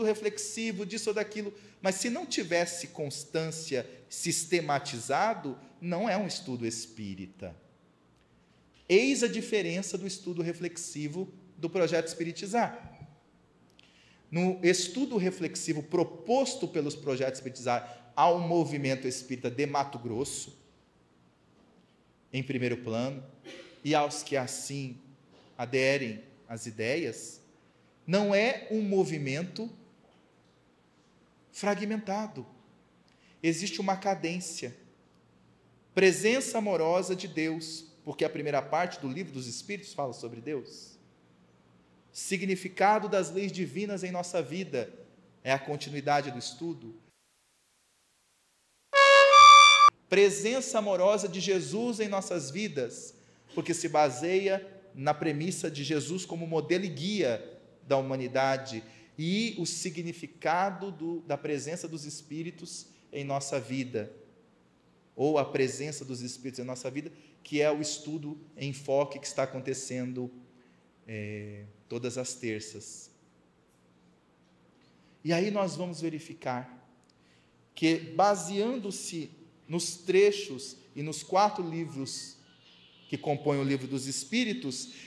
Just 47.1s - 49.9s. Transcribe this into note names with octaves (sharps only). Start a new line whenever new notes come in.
C#5
D6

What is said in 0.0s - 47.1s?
reflexivo disso ou daquilo, mas se não tivesse constância sistematizado, não é um estudo espírita. Eis a diferença do estudo reflexivo do projeto Espiritizar. No estudo reflexivo proposto pelos projetos Espiritizar ao movimento espírita de Mato Grosso, em primeiro plano, e aos que assim aderem às ideias, não é um movimento fragmentado. Existe uma cadência. Presença amorosa de Deus, porque a primeira parte do livro dos Espíritos fala sobre Deus. Significado das leis divinas em nossa vida é a continuidade do estudo.